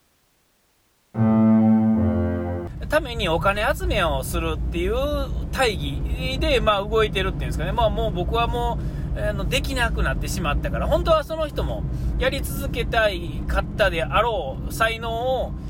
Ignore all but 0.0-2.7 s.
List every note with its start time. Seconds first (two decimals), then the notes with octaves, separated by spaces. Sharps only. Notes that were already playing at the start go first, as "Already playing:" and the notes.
1.14 A2
1.95 F2